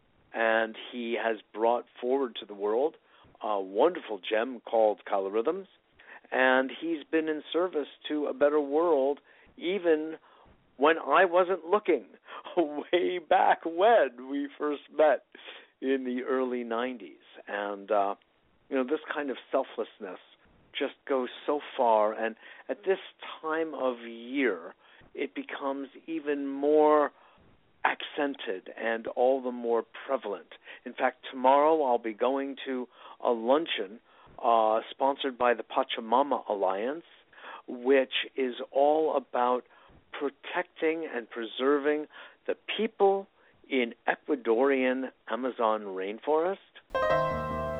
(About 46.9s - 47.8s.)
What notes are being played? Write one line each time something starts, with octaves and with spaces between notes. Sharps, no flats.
C5
D#5
D#3 C5 E5
D#2
D#2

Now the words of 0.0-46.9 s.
and he has brought forward to the world a wonderful gem called Colourhythms, and he's been in service to a better world even when I wasn't looking, way back when we first met in the early 90s. And, uh, you know, this kind of selflessness just goes so far. And at this time of year, it becomes even more accented and all the more prevalent. In fact, tomorrow I'll be going to a luncheon uh, sponsored by the Pachamama Alliance, which is all about protecting and preserving the people in Ecuadorian Amazon rainforest,